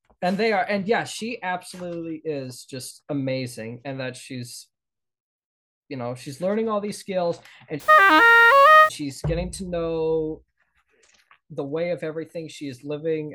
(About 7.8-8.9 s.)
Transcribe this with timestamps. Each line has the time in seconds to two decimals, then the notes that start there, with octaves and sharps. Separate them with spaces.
7.89 D#5
7.99 G4
8.10 D#4
8.20 A#4
8.52 C#5
8.67 D#5